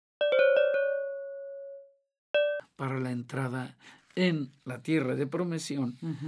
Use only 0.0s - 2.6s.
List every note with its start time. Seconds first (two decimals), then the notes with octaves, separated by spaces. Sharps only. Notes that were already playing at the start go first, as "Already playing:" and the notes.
0.21 D5
0.32 C5
0.39 C#5
0.56 D5
0.74 C#5
2.34 D5